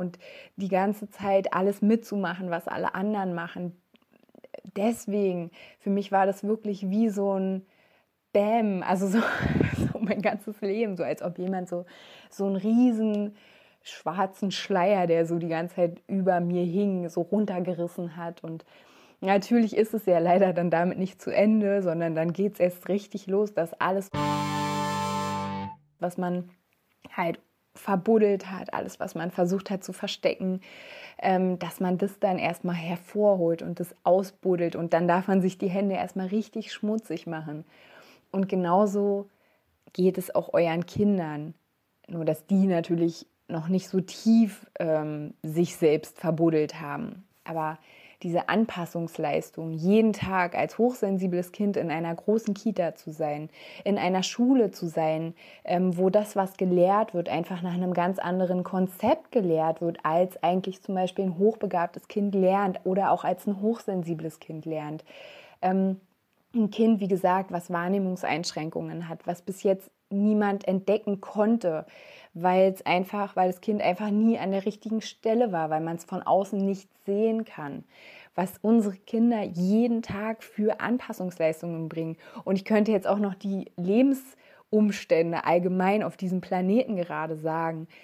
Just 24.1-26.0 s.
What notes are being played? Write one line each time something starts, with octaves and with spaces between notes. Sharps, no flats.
G2 D3 D4 A4 D5 A5 C6